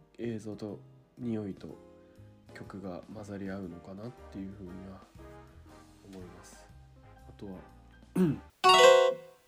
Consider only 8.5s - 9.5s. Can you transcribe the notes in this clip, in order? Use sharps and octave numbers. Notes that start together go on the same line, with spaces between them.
F#4 B4 C5 E5 A#5